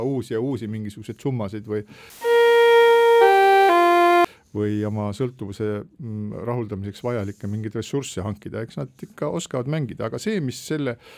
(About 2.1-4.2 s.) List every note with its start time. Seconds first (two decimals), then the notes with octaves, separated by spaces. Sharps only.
2.24 A#4
3.21 G4
3.69 F4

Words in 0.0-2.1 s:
uusi ja uusi mingisuguseid summasid või